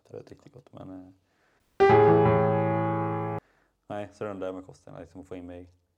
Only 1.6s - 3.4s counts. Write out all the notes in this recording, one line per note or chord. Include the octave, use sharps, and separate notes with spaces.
G4
A2 G#4
E3
A2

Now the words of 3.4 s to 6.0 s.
nej, så den där med kosten, liksom att få in mig